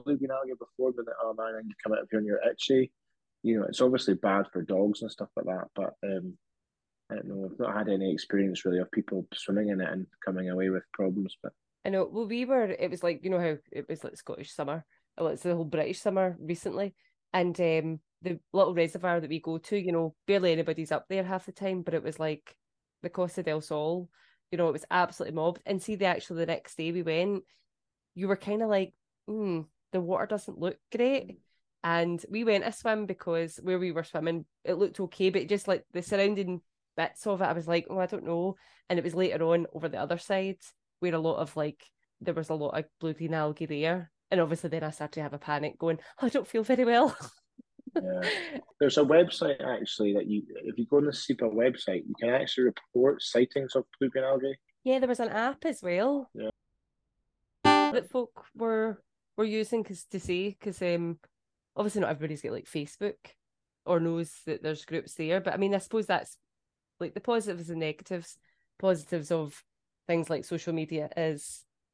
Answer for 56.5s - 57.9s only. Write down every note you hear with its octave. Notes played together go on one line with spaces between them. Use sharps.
D4 G4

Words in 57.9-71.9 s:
that folk were were using cause, to see because um obviously not everybody's got like Facebook or knows that there's groups there. But I mean I suppose that's like the positives and negatives. Positives of things like social media is